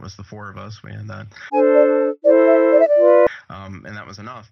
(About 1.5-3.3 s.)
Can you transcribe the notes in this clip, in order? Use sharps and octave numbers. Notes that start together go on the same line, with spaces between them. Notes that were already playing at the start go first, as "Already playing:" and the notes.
D4 A4 C5 G#5
D5
E4 A4 C5 D5
E5
D5
E5
D5
F4 B4